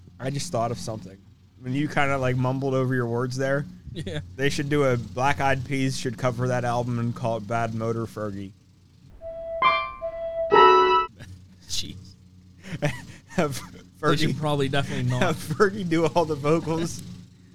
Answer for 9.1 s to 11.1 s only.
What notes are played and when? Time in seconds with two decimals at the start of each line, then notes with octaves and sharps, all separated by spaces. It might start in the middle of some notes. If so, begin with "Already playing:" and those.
9.22 E5
9.62 C6 D6
10.02 E5
10.52 F#4 G#4 A4 A#5 B5 E6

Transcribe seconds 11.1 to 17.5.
Jeez. have They should Fergie, probably definitely have not. Fergie do all the vocals.